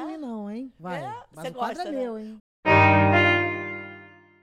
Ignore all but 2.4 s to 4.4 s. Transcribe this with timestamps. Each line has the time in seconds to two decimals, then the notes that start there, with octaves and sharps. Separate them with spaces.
2.65 G2 D#3 G3 D#4
3.13 F4